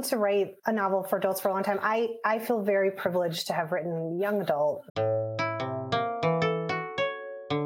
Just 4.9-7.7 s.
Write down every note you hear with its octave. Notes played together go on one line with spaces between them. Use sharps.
A2
E4
C3
A#3
E3
A4
F#4
C#5
D3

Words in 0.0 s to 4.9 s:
to write a novel for adults for a long time. I, I feel very privileged to have written young adult